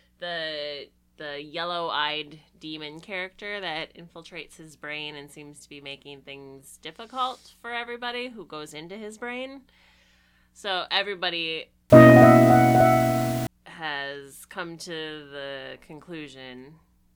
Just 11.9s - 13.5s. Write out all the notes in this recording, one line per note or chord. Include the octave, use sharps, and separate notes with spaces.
B2 A#3 C#4 E4 D#5
F#5
E5
F#5
F#5
E5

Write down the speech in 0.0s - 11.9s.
the the yellow-eyed demon character that infiltrates his brain and seems to be making things difficult for everybody who goes into his brain. So everybody